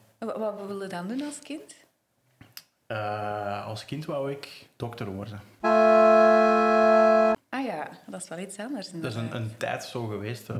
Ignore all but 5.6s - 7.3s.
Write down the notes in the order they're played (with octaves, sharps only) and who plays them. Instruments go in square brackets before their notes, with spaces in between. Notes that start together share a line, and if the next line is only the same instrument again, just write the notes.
[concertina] A3 F4 E5 G#5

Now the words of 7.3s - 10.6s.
Ah ja, dat is wel iets anders. Dat is een, een tijd zo geweest.